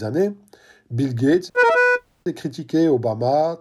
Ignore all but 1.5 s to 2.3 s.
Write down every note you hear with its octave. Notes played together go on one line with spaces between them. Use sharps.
B4
A#4
E5
B4